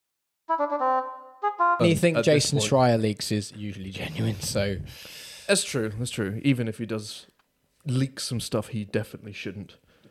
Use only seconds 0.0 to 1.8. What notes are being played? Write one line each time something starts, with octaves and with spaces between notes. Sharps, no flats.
E4
D4
D4
C4
G#4
F4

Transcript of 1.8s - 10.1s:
Anything Jason. Schreier leaks is usually genuine. So That's true. That's true. Even if he does leak some stuff, he definitely shouldn't